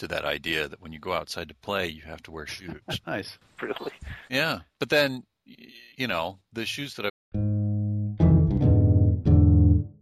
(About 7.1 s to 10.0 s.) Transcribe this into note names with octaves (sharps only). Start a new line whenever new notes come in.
G#2
C2 F2 D#3 E3
C2 G2
F2 G#2 B2 D3
E2 G#2 D3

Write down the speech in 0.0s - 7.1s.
to that idea that when you go outside to play, you have to wear shoes. Nice. really, yeah. But then, you know, the shoes that I